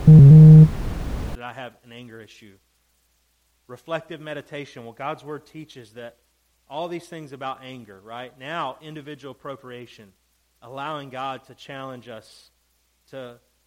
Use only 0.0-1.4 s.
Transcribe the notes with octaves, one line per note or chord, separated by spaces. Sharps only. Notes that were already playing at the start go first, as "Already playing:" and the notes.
D#3
C#3
D#3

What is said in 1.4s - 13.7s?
that I have an anger issue. Reflective meditation. Well, God's Word teaches that all these things about anger, right? Now, individual appropriation. Allowing God to challenge us to